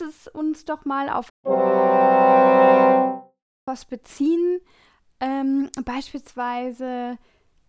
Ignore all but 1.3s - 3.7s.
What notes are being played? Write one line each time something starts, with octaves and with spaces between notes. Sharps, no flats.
C3 F#3 G3 C4 B4 C5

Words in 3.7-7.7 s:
was beziehen. Ähm, beispielsweise